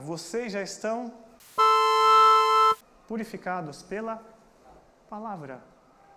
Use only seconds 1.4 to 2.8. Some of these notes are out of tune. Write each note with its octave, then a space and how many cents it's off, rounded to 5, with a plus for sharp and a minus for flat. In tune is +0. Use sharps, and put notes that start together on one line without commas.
A4 +0 C6 -10 E6 +0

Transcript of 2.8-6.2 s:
purificados pela palavra.